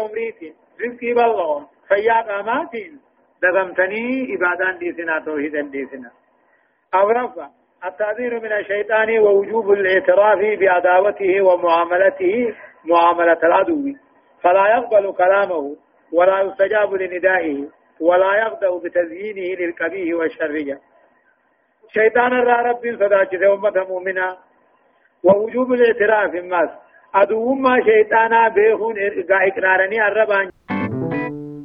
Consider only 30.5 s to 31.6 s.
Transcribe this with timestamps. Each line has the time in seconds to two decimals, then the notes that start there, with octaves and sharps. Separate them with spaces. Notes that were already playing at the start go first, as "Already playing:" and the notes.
30.70 G2 B3 D4 F#4 A4 C5
30.81 A2
30.91 C3
31.01 E3
31.12 D3 B3 E4 B4